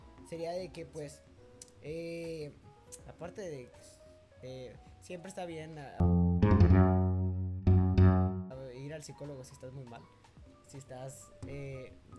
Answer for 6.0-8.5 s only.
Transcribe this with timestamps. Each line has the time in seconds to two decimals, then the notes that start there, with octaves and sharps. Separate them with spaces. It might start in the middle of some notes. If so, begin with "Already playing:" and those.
Already playing: F2
6.42 G#2
6.51 F#2
6.60 F2
6.70 F#2
7.67 F#2
7.98 F#2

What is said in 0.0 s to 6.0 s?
sería de que pues eh, aparte de, siempre está bien